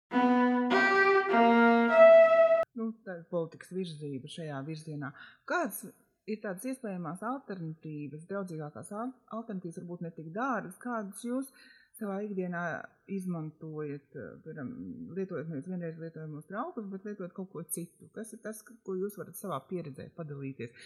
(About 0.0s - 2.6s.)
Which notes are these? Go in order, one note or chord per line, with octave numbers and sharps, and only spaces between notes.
B3
G4
A#3
E5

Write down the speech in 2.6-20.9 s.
Nu, tā ir politikas virzība šajā virzienā. Kāds ir tādas iespējamās alternatīvas, draudzīgākās alternatīvas, varbūt ne tik dārgas, kādas jūs savā ikdienā izmantojat, eh, piemēram, lietojot nevis vienreiz lietojamos traukus, bet lietojot kaut ko citu. Kas ir tas, ko jūs varat savā pieredzē padalīties?